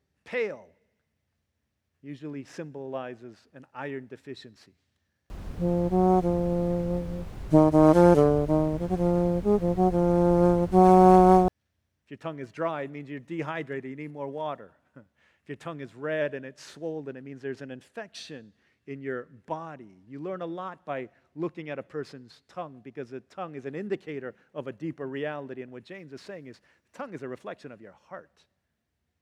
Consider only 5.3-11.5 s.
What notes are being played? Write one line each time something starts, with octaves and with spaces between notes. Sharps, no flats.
F3
F#3
F3
D#3
D#3
F3
D3
D#3
F3
F#3
F3
G#3
F3
F#3
F3
F#3